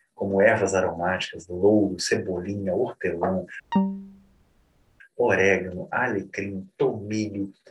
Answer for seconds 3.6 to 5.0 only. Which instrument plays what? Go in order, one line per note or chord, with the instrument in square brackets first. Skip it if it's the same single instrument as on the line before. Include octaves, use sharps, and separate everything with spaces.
[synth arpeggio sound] G3 A#5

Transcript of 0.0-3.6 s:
como ervas aromáticas, louro, cebolinha, hortelã,